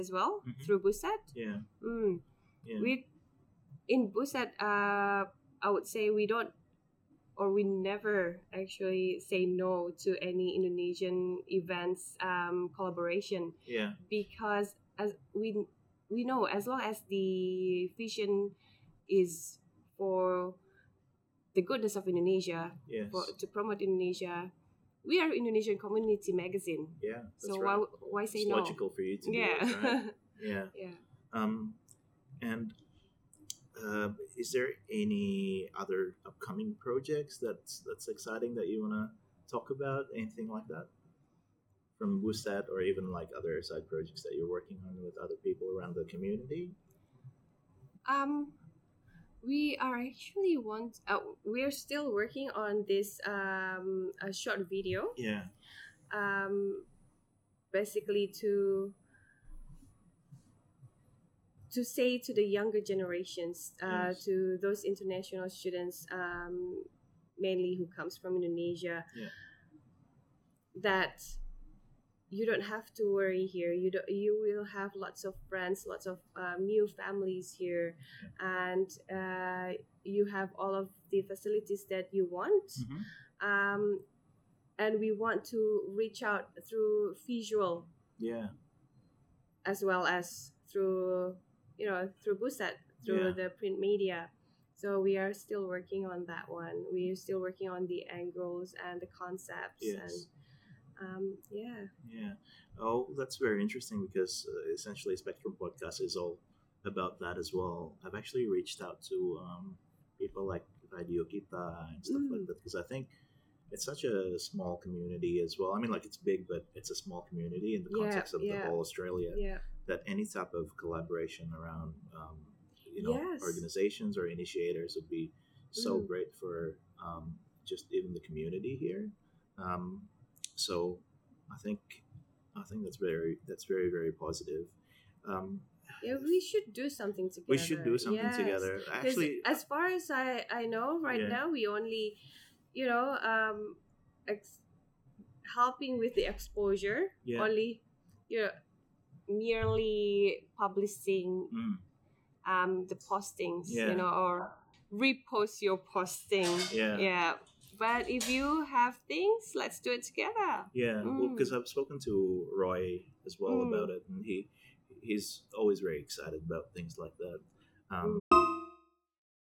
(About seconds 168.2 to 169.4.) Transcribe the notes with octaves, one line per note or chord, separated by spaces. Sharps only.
C2 E4 F4 C6 D#6 E7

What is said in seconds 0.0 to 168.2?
as well Mhm. through Buset. yeah, Mm. yeah, We in Buset, uh, I would say we don't or we never actually say no to any Indonesian events um, collaboration yeah, because as we we know as long as the vision is for the goodness of Indonesia yes, for to promote Indonesia we are Indonesian community magazine yeah. So right. why why say it's no logical for you to do yeah it, right? Yeah. yeah Um, and uh, is there any other upcoming projects that's that's exciting that you want to talk about? Anything like that from Buset or even like other side projects that you're working on with other people around the community? um we are actually want uh, we're still working on this um a short video Yeah. um, basically to to say to the younger generations, uh, Yes. to those international students, um, mainly who comes from Indonesia, Yeah. that you don't have to worry here. You do, you will have lots of friends, lots of um, new families here, and uh, you have all of the facilities that you want Mhm. um, and we want to reach out through visual Yeah. as well as through you know through Buset through Yeah. the print media. So we are still working on that one. We are still working on the angles and the concepts Yes. and um, yeah. Yeah. Oh, that's very interesting because uh, essentially Spectrum Podcast is all about that as well. I've actually reached out to um, people like Radio Kita and stuff like Mm. that because I think it's such a small community as well. I mean, like it's big, but it's a small community in the Yeah, context of the whole Australia. Yeah. That any type of collaboration around, um, you know, Yes. organizations or initiators would be so Mm. great for um, just even the community here. Um, so I think I think that's very that's very very positive. Um, Yeah, we should do something together. we should do something Yes. together. Actually, as far as I, I know right Yeah. now, we only, you know, um, ex- helping with the exposure. Yeah. Only, you know, merely publishing mm, um, the postings, Yeah. you know, or repost your posting. Yeah. Yeah. But if you have things, let's do it together. yeah, Mm. because I've spoken to Roy as well Mm. about it, and he he's always very excited about things like that. Um,